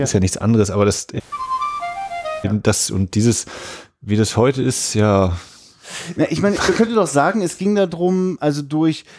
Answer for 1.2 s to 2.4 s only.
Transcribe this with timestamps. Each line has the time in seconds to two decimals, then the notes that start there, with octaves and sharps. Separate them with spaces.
1.32 D6
1.38 C6
1.50 C6
1.60 D6
1.81 F5
1.95 G5
2.09 F5
2.24 D#5